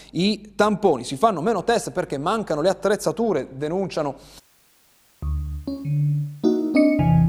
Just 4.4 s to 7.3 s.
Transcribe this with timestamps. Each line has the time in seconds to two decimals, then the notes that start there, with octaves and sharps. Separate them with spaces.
5.22 D2
5.68 C#4
5.85 D3
6.44 A#3 D#4 E4 F#4
6.74 C4 D4 D#5 C#7
6.99 G#1 E2 C3 E3 G#5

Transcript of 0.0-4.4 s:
i tamponi, si fanno meno test perché mancano le attrezzature, denunciano